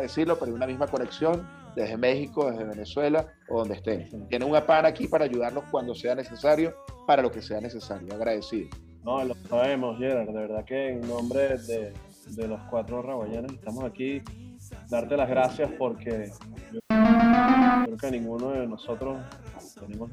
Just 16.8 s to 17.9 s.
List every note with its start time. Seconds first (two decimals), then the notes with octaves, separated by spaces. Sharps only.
16.90 A3
17.05 A#3
17.19 A#3
17.33 B3
17.48 C4
17.62 B3